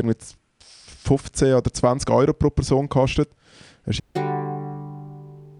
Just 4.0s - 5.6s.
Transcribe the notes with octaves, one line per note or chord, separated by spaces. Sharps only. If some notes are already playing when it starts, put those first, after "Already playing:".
D3 G3 F#4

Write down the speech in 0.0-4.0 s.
irgendwie 15 oder 20 Euro pro Person gekostet. Hast